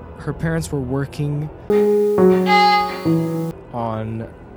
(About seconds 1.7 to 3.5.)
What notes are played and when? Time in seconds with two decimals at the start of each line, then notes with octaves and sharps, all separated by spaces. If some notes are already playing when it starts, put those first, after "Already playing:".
Already playing: G#3
2.18 F#3
2.47 G#4
3.05 E3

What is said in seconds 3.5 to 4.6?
on